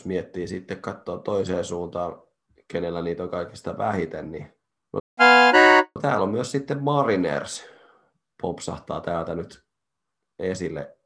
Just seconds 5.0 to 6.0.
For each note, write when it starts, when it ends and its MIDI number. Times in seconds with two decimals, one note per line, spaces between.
5.20 5.50 59
5.20 5.50 77
5.20 5.50 80
5.20 5.50 84
5.20 5.50 89
5.53 5.79 63
5.53 5.79 66
5.53 5.79 73
5.53 5.79 82
5.53 5.79 83
5.53 5.79 90